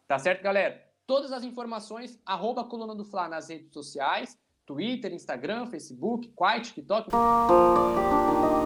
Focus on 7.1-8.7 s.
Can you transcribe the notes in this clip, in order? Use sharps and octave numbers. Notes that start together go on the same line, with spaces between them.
A#3
F3
D5
G4
D4
D#3
D#5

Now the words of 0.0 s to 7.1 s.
Tá certo, galera? Todas as informações, arroba Coluna do Fla nas redes sociais, Twitter, Instagram, Facebook, Quai, TikTok,